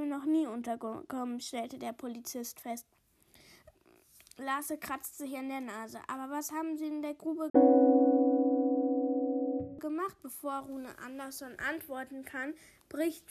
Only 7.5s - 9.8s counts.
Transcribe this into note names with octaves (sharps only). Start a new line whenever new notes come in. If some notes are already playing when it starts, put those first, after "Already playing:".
C4 C#4 D#4 B4 C#5 F#5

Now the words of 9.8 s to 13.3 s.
gemacht? Bevor Rune Andersson antworten kann, bricht